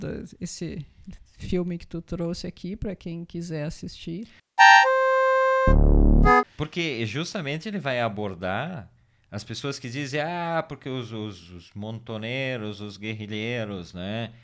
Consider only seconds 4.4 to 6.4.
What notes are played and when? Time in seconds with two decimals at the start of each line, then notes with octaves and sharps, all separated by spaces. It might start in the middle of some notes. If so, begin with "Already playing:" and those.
4.59 G5 A5 A#5
4.84 C5
5.67 D1
6.25 B3 G#4